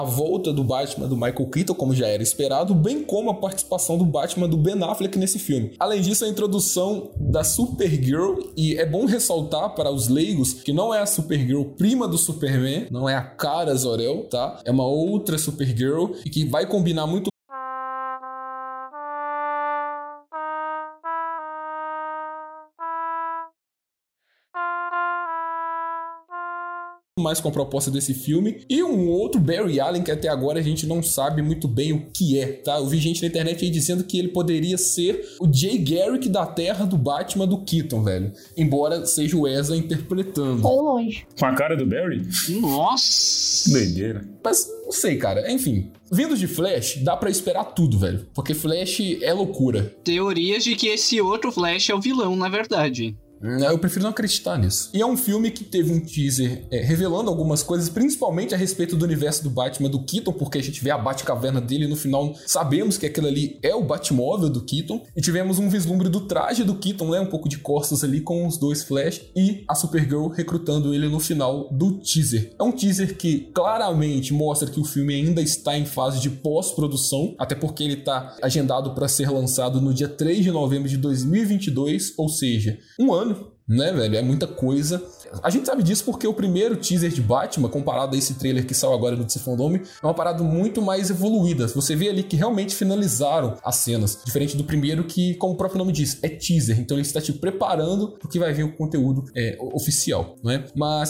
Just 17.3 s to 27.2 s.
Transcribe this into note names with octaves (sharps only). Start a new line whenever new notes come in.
C4
C4
D4
D#4
E4
D#4
E4
F4
F4
E4
F4